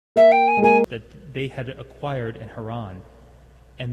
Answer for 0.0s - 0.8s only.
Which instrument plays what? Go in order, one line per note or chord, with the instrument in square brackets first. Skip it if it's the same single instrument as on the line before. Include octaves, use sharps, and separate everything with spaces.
[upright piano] A#3 [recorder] E5
[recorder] G5
G#5
[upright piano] G#3
[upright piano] A#3 [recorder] G#5